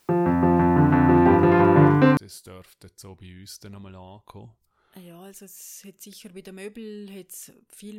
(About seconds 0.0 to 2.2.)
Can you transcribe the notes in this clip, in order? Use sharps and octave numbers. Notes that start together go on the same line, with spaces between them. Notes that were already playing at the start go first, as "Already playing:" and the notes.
F3
F2
F3
F2
D3
F2
F3
G2 G4
F3
F4
G2
D3 D4
C4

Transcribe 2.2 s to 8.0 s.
das dürfte jetzt so bei uns dann einmal ankommen? Ja, also es hat sicher bei den Möbeln hat's viel